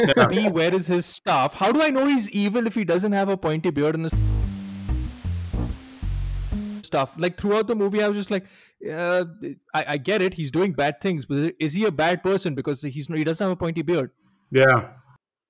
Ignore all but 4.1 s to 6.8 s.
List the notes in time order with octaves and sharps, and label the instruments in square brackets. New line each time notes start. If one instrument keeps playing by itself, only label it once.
[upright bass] G#1
G2
B1
B3
F2
A#1
C4
F#1
G#3